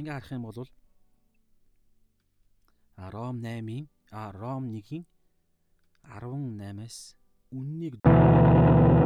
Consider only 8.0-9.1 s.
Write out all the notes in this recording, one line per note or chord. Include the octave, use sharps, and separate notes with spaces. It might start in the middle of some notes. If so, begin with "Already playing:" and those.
D2 B2 E3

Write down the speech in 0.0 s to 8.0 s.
ингээ харах юм бол Ром 8-ийн а Ром 1-ийн 18-аас үннийг